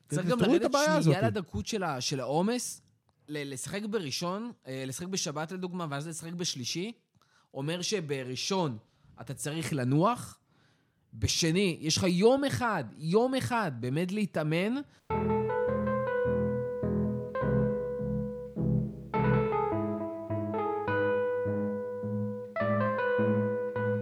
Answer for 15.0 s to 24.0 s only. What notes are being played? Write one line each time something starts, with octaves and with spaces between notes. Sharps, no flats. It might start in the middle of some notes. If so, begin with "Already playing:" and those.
E2 B2 G#3 A4
A4
B4
E2 B2 G#3 C5
C5
B4
E2 B2 G#3
E2 B2 G#3
C5
C2 C3 E3 G#3 B4
C2 C3 E3 G#3
C2 C3 E3 G#3
C2 C3 E3 G#3 A4
B4
A4
G#4
G#2 G#3 E4
E4
G#2 G#3 E4
A4
G#4
G#2 G#3 B4
G#2 G#3
A2 G#3
E5
A2 G#3 D5
C5
B4
A2 G#3
A2 G#3 B4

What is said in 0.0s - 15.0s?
צריך גם לרדת. שנייה לדקות של העומס, ל- לשחק בראשון, אה, לשחק בשבת לדוגמה, ואז לשחק בשלישי, אומר שבראשון אתה צריך לנוח, בשני יש לך יום אחד, יום אחד באמת להתאמן,